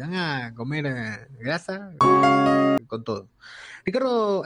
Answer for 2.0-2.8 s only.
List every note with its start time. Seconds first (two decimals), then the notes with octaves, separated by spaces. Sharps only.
2.01 C#3 G#3 C#4 F#4 C#6
2.23 F5
2.46 D#5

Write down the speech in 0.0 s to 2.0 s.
van a comer eh, grasa,